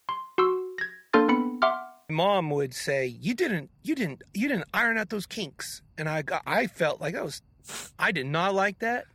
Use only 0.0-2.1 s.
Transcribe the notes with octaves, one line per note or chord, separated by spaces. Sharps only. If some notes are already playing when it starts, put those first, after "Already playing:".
C6
F#4 C6 E6
G#6 A#6
A#3 D4 A4 C6 F6 A6
B3 C4 B5 C#7
E5 F#5 C6 D6 F6